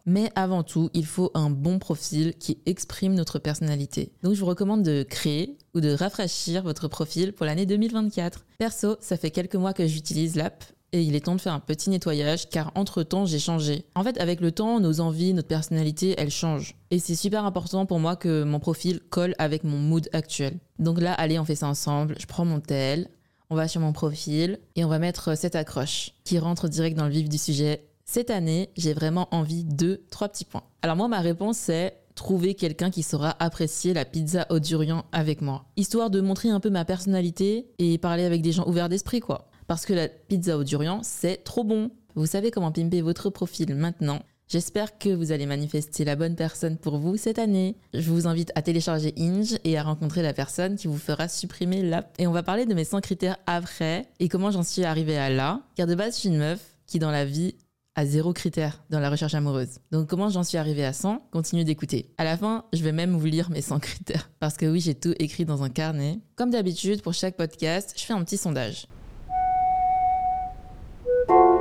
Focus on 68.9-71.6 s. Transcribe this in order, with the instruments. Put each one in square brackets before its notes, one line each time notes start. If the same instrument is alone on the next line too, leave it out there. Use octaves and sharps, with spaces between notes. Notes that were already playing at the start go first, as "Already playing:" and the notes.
[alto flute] F#5
B4
[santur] A3 F#4 C5 [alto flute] F4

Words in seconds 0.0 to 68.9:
Mais avant tout, il faut un bon profil qui exprime notre personnalité. Donc je vous recommande de créer ou de rafraîchir votre profil pour l'année 2024. Perso, ça fait quelques mois que j'utilise l'app et il est temps de faire un petit nettoyage car entre-temps j'ai changé. En fait avec le temps nos envies, notre personnalité elles changent et c'est super important pour moi que mon profil colle avec mon mood actuel. Donc là allez on fait ça ensemble, je prends mon tel, on va sur mon profil et on va mettre cette accroche qui rentre direct dans le vif du sujet. Cette année j'ai vraiment envie de trois petits points. Alors moi ma réponse c'est trouver quelqu'un qui saura apprécier la pizza au durian avec moi. Histoire de montrer un peu ma personnalité et parler avec des gens ouverts d'esprit, quoi. Parce que la pizza au durian, c'est trop bon. Vous savez comment pimper votre profil maintenant. J'espère que vous allez manifester la bonne personne pour vous cette année. Je vous invite à télécharger Inge et à rencontrer la personne qui vous fera supprimer l'app. Et on va parler de mes 100 critères après et comment j'en suis arrivée à là. Car de base, je suis une meuf qui dans la vie à zéro critère dans la recherche amoureuse. Donc comment j'en suis arrivée à 100 Continue d'écouter. À la fin, je vais même vous lire mes 100 critères. Parce que oui, j'ai tout écrit dans un carnet. Comme d'habitude, pour chaque podcast, je fais un petit sondage.